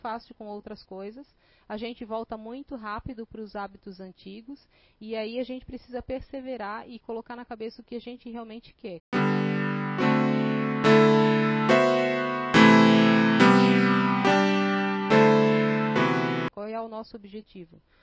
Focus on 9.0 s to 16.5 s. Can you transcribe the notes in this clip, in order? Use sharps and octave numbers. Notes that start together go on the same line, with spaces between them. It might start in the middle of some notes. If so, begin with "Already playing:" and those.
D3 G3 B3
D3 A3 C4 F#4
D3 A3 E4 A4
B3 F#4 C5 E5
C3 E3 A3 C4 E4
C3 G3 B3
G3 D4 G4
D3 A3 E4 A4 C5
C3 E3 B3 F#4 B4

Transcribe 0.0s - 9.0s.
fácil com outras coisas, a gente volta muito rápido para os hábitos antigos e aí a gente precisa perseverar e colocar na cabeça o que a gente realmente quer,